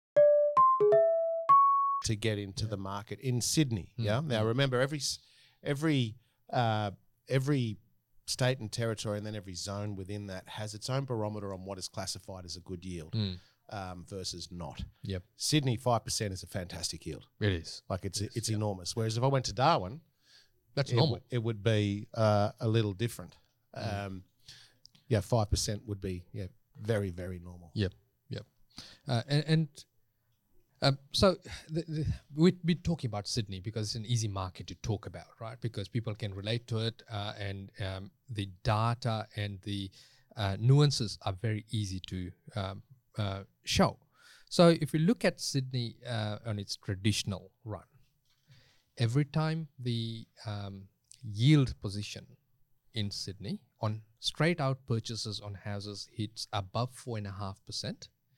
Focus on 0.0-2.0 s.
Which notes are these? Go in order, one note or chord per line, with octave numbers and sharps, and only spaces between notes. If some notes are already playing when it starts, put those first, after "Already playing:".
D5
C6
G#4
E5
C#6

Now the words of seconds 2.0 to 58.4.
Hmm. to get into the market in Sydney. Yeah. Now remember, every every uh, every state and territory, and then every zone within that has its own barometer on what is classified as a good yield Hmm. um, versus not. Yep. Sydney five percent is a fantastic yield. It is. Like it's it's enormous. Whereas if I went to Darwin, That's it, normal. w- it would be uh, a little different. Um, yeah, five percent would be yeah very very normal. Yep, yep. Uh, and and um, so the, the, we've been talking about Sydney because it's an easy market to talk about, right? Because people can relate to it, uh, and um, the data and the uh, nuances are very easy to um, uh, show. So if you look at Sydney uh, on its traditional run, every time the um, yield position in Sydney on straight out purchases on houses hits above four and a half percent,